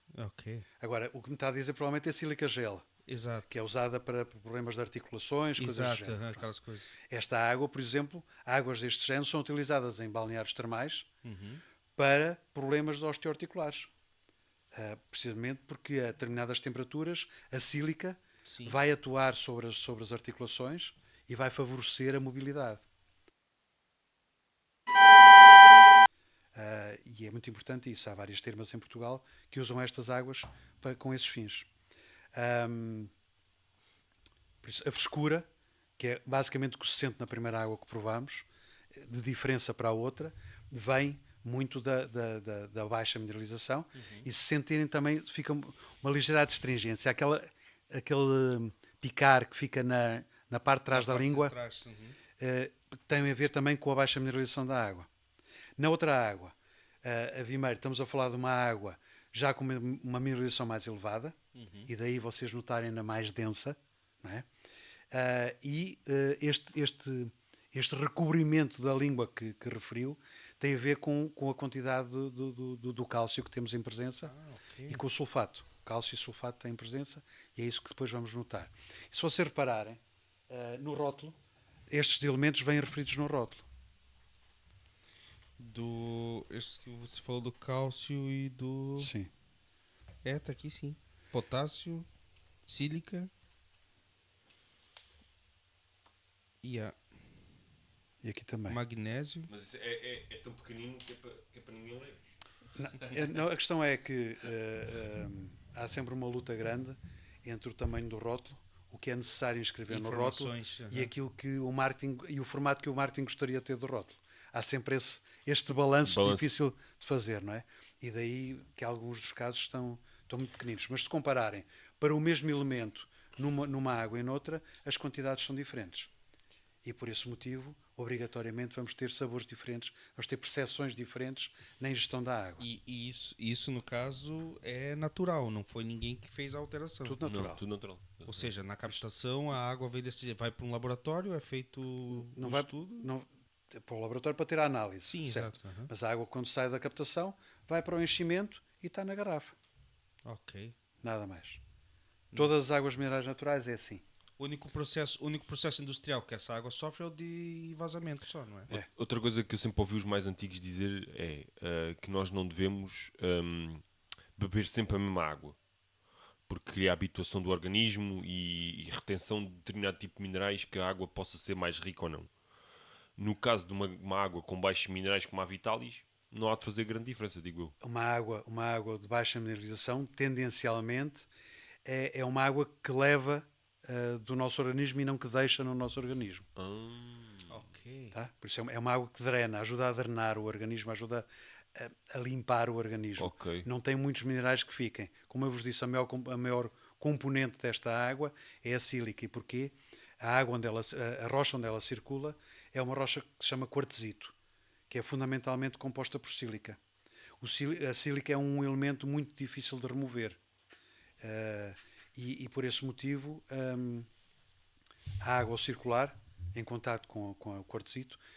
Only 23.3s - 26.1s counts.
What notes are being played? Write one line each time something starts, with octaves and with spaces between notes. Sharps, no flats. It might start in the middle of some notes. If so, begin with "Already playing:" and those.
G5 B5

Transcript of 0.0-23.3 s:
Ok. Agora, o que me está a dizer provavelmente é sílica gel. Exato. que é usada para problemas de articulações, Exato, coisas do aquelas coisas. Esta água, por exemplo, águas deste género são utilizadas em balneários termais uhum. para problemas de osteoarticulares. Uh, precisamente porque a determinadas temperaturas a sílica Sim. vai atuar sobre as, sobre as articulações e vai favorecer a mobilidade.